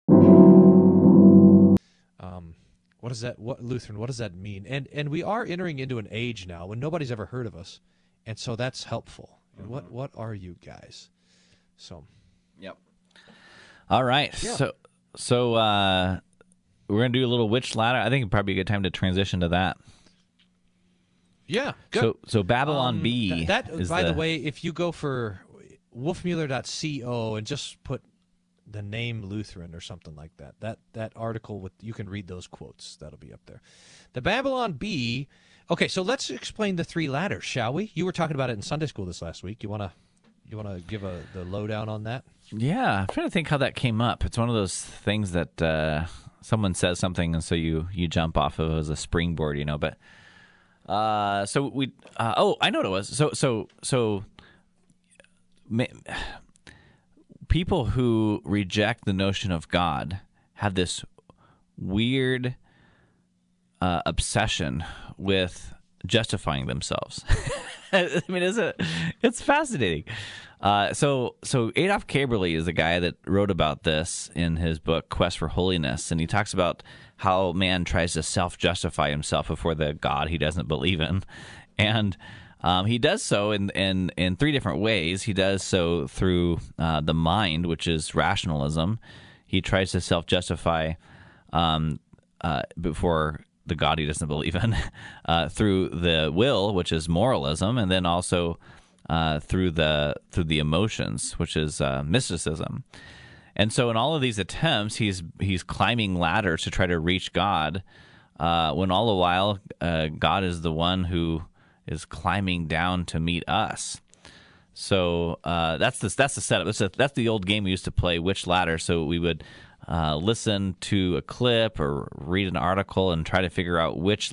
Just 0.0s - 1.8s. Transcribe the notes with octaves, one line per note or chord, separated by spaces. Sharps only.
G1 G2 F#3 C4 E4
G1 G2 F#3 C4 E4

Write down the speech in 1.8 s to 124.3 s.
Um, what does that what Lutheran? What does that mean? And and we are entering into an age now when nobody's ever heard of us, and so that's helpful. And What what are you guys? So Yep. All right. So so uh, we're gonna do a little which ladder. I think it'd probably be a good time to transition to that. Yeah, good. So so Babylon Um, B. That, by the, way, if you go for wolfmueller.co and just put the name Lutheran or something like that, that that article with you can read those quotes. That'll be up there. The Babylon Bee. Okay, so let's explain the three ladders, shall we? You were talking about it in Sunday school this last week. You wanna you wanna give a the lowdown on that? Yeah, I'm trying to think how that came up. It's one of those things that uh, someone says something, and so you you jump off of it as a springboard, you know. But uh, so we uh, oh, I know what it was. So so so people who reject the notion of God have this weird uh, obsession with justifying themselves. I mean, is it? It's fascinating. Uh, so, so Adolf Köberle is the guy that wrote about this in his book Quest for Holiness, and he talks about how man tries to self-justify himself before the God he doesn't believe in, and um, he does so in, in in three different ways. He does so through uh, the mind, which is rationalism. He tries to self-justify um, uh, before the God he doesn't believe in, uh, through the will, which is moralism, and then also uh, through the through the emotions, which is uh, mysticism. And so, in all of these attempts, he's he's climbing ladders to try to reach God, uh, when all the while uh, God is the one who is climbing down to meet us. So uh, that's the that's the setup. That's, a, that's the old game we used to play, which ladder. So we would uh, listen to a clip or read an article and try to figure out which